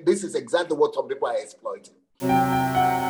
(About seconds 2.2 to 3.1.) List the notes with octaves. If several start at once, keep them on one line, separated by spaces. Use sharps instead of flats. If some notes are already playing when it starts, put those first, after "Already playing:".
Already playing: C3 F#3
G5
G5
F#5